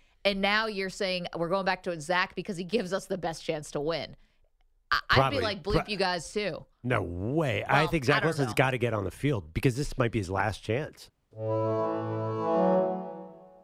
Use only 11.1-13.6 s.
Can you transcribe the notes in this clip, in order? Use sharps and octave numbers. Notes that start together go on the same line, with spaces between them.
A2
E4
A3
E3
A2
E4
A3
E3
F#3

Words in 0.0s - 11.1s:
And now you're saying we're going back to Zach because he gives us the best chance to win. I- I'd Probably. be like bleep Pro- you guys too. No way. I think Zach don't Wilson's know. got to get on the field because this might be his last chance.